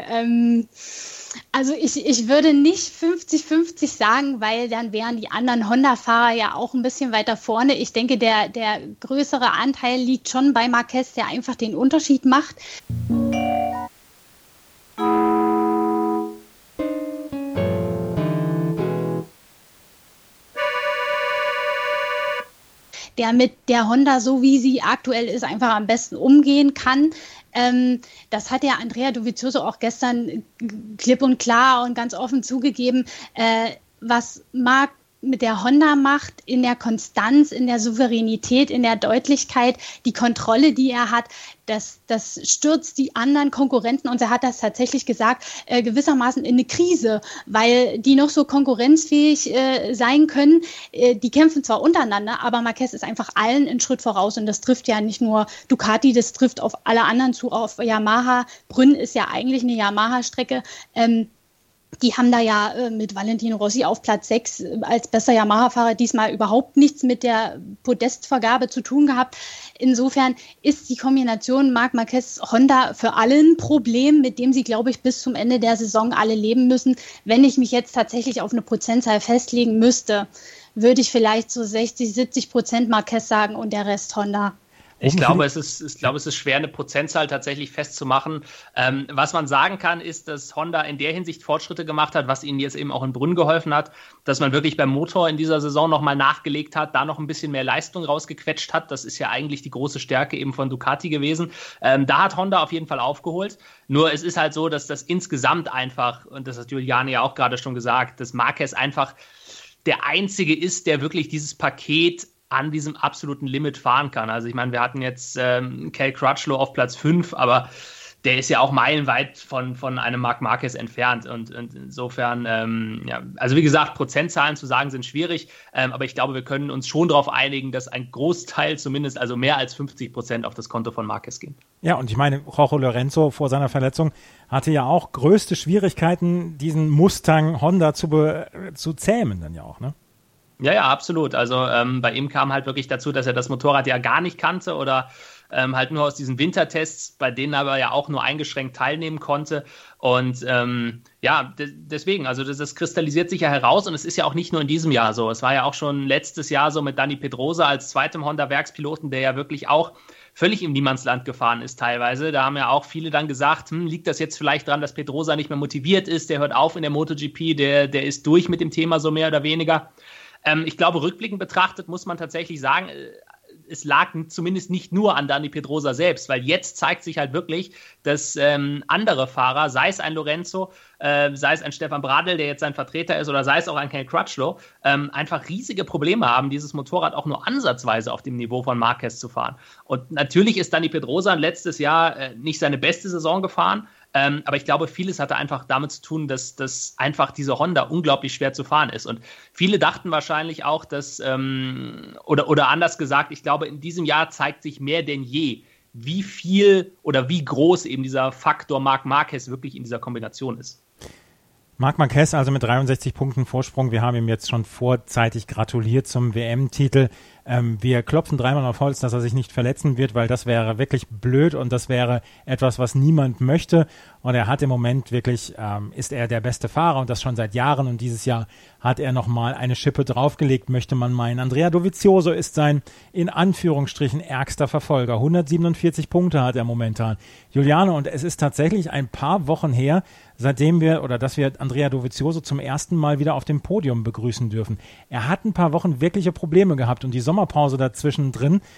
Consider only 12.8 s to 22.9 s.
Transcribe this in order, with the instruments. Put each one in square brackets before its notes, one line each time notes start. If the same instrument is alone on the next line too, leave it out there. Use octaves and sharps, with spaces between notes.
[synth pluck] F2 A#2
A#3 D4 C#5
[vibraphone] D5 F5 F#5
[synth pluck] F#5 A#5 B5
[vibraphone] A3 E4 G#4 F#5 B5 D#6
[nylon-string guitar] D4 D#4 C5
C#4
E2 G2 A#2 F3 A3 C#5
D3 E3 G3 D#4
B2 E3 G#3 C#4 F#4
[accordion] B4 C#5 D5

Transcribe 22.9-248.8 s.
der mit der Honda, so wie sie aktuell ist, einfach am besten umgehen kann. Ähm, das hat ja Andrea Dovizioso auch gestern klipp und klar und ganz offen zugegeben. Äh, was Marc mit der Honda macht, in der Konstanz, in der Souveränität, in der Deutlichkeit, die Kontrolle, die er hat, das, das stürzt die anderen Konkurrenten und er hat das tatsächlich gesagt, äh, gewissermaßen in eine Krise, weil die noch so konkurrenzfähig äh, sein können. Äh, die kämpfen zwar untereinander, aber Marquez ist einfach allen einen Schritt voraus und das trifft ja nicht nur Ducati, das trifft auf alle anderen zu, auf Yamaha. Brünn ist ja eigentlich eine Yamaha-Strecke. Ähm, die haben da ja äh, mit Valentino Rossi auf Platz 6 äh, als bester Yamaha-Fahrer diesmal überhaupt nichts mit der Podestvergabe zu tun gehabt. Insofern ist die Kombination Marc Marquez-Honda für alle ein Problem, mit dem sie, glaube ich, bis zum Ende der Saison alle leben müssen. Wenn ich mich jetzt tatsächlich auf eine Prozentzahl festlegen müsste, würde ich vielleicht so 60, 70 Prozent Marquez sagen und der Rest Honda. Ich glaube, es ist, ich glaube, es ist schwer, eine Prozentzahl tatsächlich festzumachen. Ähm, was man sagen kann, ist, dass Honda in der Hinsicht Fortschritte gemacht hat, was ihnen jetzt eben auch in Brünn geholfen hat, dass man wirklich beim Motor in dieser Saison nochmal nachgelegt hat, da noch ein bisschen mehr Leistung rausgequetscht hat. Das ist ja eigentlich die große Stärke eben von Ducati gewesen. Ähm, da hat Honda auf jeden Fall aufgeholt. Nur es ist halt so, dass das insgesamt einfach, und das hat Juliane ja auch gerade schon gesagt, dass Marquez einfach der einzige ist, der wirklich dieses Paket an diesem absoluten Limit fahren kann. Also ich meine, wir hatten jetzt ähm, Cal Crutchlow auf Platz 5, aber der ist ja auch meilenweit von, von einem Marc Marquez entfernt. Und, und insofern, ähm, ja, also wie gesagt, Prozentzahlen zu sagen sind schwierig, ähm, aber ich glaube, wir können uns schon darauf einigen, dass ein Großteil zumindest, also mehr als 50 Prozent auf das Konto von Marquez gehen. Ja, und ich meine, Jorge Lorenzo vor seiner Verletzung hatte ja auch größte Schwierigkeiten, diesen Mustang Honda zu, zu zähmen dann ja auch, ne? Ja, ja, absolut. Also ähm, bei ihm kam halt wirklich dazu, dass er das Motorrad ja gar nicht kannte oder ähm, halt nur aus diesen Wintertests, bei denen aber ja auch nur eingeschränkt teilnehmen konnte. Und ähm, ja, deswegen, also das, das, kristallisiert sich ja heraus und es ist ja auch nicht nur in diesem Jahr so. Es war ja auch schon letztes Jahr so mit Dani Pedrosa als zweitem Honda-Werkspiloten, der ja wirklich auch völlig im Niemandsland gefahren ist teilweise. Da haben ja auch viele dann gesagt, hm, liegt das jetzt vielleicht daran, dass Pedrosa nicht mehr motiviert ist, der hört auf in der MotoGP, der, der ist durch mit dem Thema so mehr oder weniger. Ähm, ich glaube, rückblickend betrachtet muss man tatsächlich sagen, äh, es lag zumindest nicht nur an Dani Pedrosa selbst, weil jetzt zeigt sich halt wirklich, dass ähm, andere Fahrer, sei es ein Lorenzo, äh, sei es ein Stefan Bradl, der jetzt sein Vertreter ist, oder sei es auch ein Ken Crutchlow, ähm, einfach riesige Probleme haben, dieses Motorrad auch nur ansatzweise auf dem Niveau von Marquez zu fahren. Und natürlich ist Dani Pedrosa letztes Jahr äh, nicht seine beste Saison gefahren, ähm, aber ich glaube, vieles hatte einfach damit zu tun, dass, dass einfach diese Honda unglaublich schwer zu fahren ist. Und viele dachten wahrscheinlich auch, dass, ähm, oder, oder anders gesagt, ich glaube, in diesem Jahr zeigt sich mehr denn je, wie viel oder wie groß eben dieser Faktor Marc Marquez wirklich in dieser Kombination ist. Marc Marquez also mit 63 Punkten Vorsprung. Wir haben ihm jetzt schon vorzeitig gratuliert zum WM-Titel. Ähm, wir klopfen dreimal auf Holz, dass er sich nicht verletzen wird, weil das wäre wirklich blöd und das wäre etwas, was niemand möchte. Und er hat im Moment wirklich, ähm, ist er der beste Fahrer und das schon seit Jahren. Und dieses Jahr hat er nochmal eine Schippe draufgelegt, möchte man meinen. Andrea Dovizioso ist sein in Anführungsstrichen ärgster Verfolger. 147 Punkte hat er momentan. Juliane, und es ist tatsächlich ein paar Wochen her, seitdem wir oder dass wir Andrea Dovizioso zum ersten Mal wieder auf dem Podium begrüßen dürfen. Er hat ein paar Wochen wirkliche Probleme gehabt und die Sommerpause dazwischen drin,